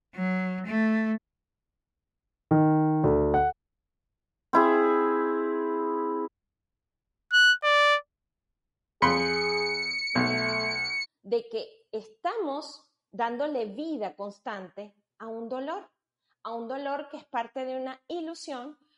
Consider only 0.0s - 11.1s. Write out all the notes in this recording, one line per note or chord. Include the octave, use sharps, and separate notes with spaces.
F#3
A3
D#3
D2
F#5
C4 E4 G#4
F#6
D5
F2 G#4 B5 C6 C#7
B1 A3